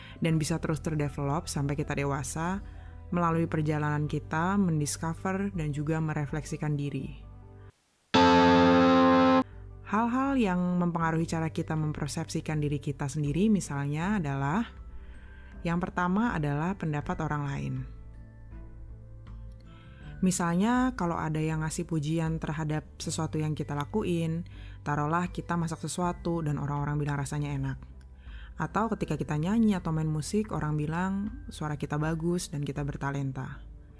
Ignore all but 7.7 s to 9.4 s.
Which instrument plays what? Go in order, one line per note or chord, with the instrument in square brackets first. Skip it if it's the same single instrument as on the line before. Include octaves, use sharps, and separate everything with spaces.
[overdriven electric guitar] C4 A4